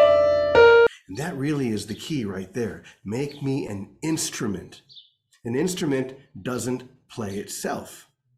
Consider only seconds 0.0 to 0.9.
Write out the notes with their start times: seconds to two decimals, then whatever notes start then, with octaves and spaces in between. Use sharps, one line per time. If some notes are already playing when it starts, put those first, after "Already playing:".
Already playing: D5 E5
0.55 A#4